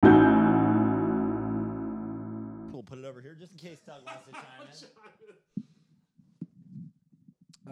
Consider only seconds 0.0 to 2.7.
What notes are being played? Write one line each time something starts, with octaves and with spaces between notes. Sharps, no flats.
A1 D#4 F#4 G6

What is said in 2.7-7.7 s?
We'll put it over here just in case Tug wants to chime in.